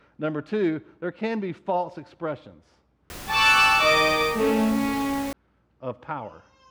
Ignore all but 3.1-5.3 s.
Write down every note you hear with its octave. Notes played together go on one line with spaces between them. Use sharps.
G5 A5 C#6 D6 E6 F#6
D#3 D#5 D6
A3 C#4
C#4